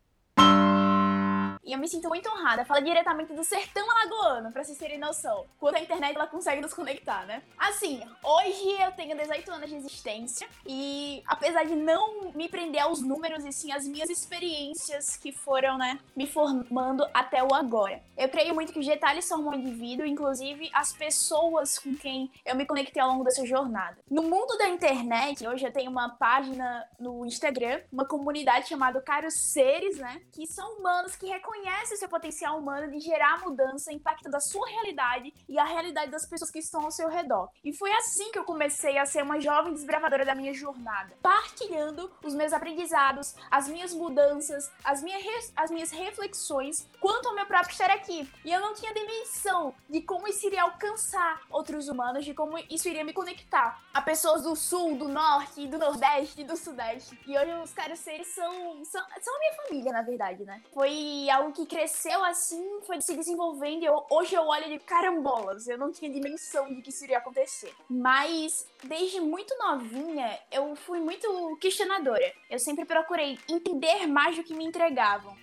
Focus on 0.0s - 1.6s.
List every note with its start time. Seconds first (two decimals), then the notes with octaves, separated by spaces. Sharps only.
0.37 G2 C6 E6 G7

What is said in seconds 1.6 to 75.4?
E eu me sinto muito honrada. Fala diretamente do sertão alagoano, para vocês terem noção. Quanto a internet ela consegue nos conectar, né? Assim, hoje eu tenho 18 anos de existência e apesar de não me prender aos números e sim às minhas experiências que foram, né, me formando até o agora. Eu creio muito que os detalhes são um indivíduo, inclusive as pessoas com quem eu me conectei ao longo dessa jornada. No mundo da internet, hoje eu tenho uma página no Instagram, uma comunidade chamada Caros Seres, né? Que são humanos que reconhecem seu potencial humano de gerar mudança, impactando a sua realidade e a realidade das pessoas que estão ao seu redor. E foi assim que eu comecei a ser uma jovem desbravadora da minha jornada, partilhando os meus aprendizados, as minhas mudanças, as minhas, as minhas reflexões quanto ao meu próprio estar aqui. E eu não tinha dimensão de como isso iria alcançar outros humanos, de como isso iria me conectar a pessoas do sul, do norte, do nordeste, do sudeste. E hoje os caras seres são, são, são a minha família, na verdade, né? Foi algo que cresceu assim, foi se desenvolvendo. Eu, hoje eu olho de carambolas. Eu não tinha dimensão de que isso iria acontecer. Mas desde muito novinha, eu fui muito questionadora. Eu sempre procurei entender mais do que me entregavam.